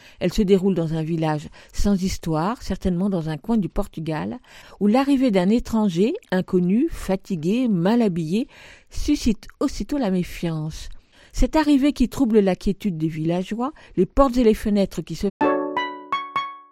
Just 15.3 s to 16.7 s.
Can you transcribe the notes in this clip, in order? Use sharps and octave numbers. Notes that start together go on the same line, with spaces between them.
D4 F#4 A4 C#5 A5
B5
C#6
C#6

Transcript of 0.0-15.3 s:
Elle se déroule dans un village sans histoire, certainement dans un coin du Portugal, où l'arrivée d'un étranger, inconnu, fatigué, mal habillé, suscite aussitôt la méfiance. Cette arrivée qui trouble la quiétude des villageois, les portes et les fenêtres qui se